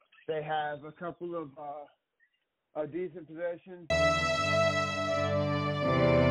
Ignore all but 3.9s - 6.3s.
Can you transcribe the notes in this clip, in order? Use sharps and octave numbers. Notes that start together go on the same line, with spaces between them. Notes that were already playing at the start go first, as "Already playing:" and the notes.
Already playing: E2 D3 E5
G2 D3
G2 D3 D5
E2 C3 E3